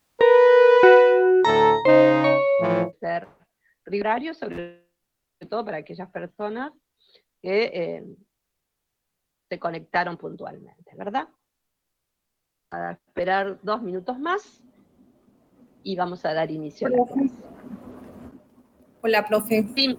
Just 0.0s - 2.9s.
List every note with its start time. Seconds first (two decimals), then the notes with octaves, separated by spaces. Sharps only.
0.21 A#4 B4
0.83 F#4
1.45 D2 A2 A4 A#5
1.85 C#3 D#4 C5
2.24 C#5
2.60 A2 E3 F3